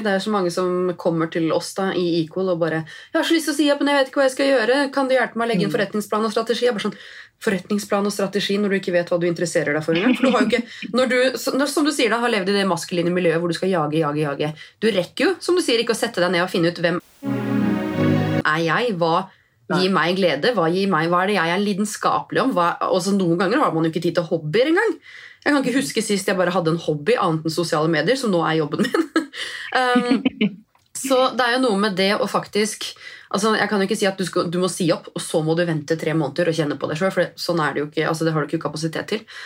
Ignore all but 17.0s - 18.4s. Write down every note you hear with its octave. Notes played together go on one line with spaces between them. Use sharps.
B2 G#3 C#4
F#2 F#3 D#4
G#2 D#3 B3 F#4 C#5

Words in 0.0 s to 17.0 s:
Det er så mange som kommer til oss da i Equal og bare 'Jeg har så lyst til å si opp, men jeg vet ikke hva jeg skal gjøre. Kan du hjelpe meg å legge inn forretningsplan og strategi?' Jeg bare sånn, Forretningsplan og strategi når du ikke vet hva du interesserer deg for engang. For du har jo ikke, når du, som du sier da, har levd i det maskuline miljøet hvor du skal jage, jage, jage. Du rekker jo, som du sier, ikke å sette deg ned og finne ut 'Hvem